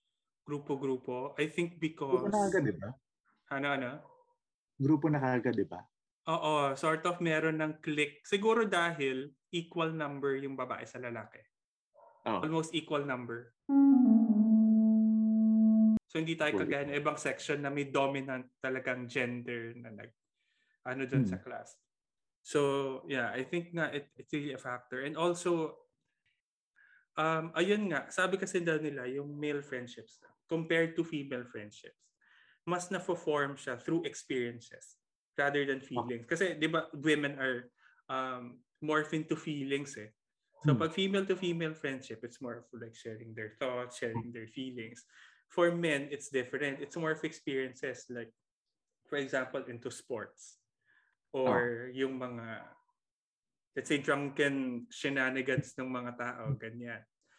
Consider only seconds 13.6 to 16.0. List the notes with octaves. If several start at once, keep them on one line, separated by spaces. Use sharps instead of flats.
C#4
B3
A3
A#3
G#3
A3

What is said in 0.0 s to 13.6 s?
grupo-grupo. I think Grupo because, na agad, di ba? ano, ano? Grupo na kagad, di ba? Oo, sort of meron ng click. Siguro dahil equal number yung babae sa lalaki. Oh. Almost equal number.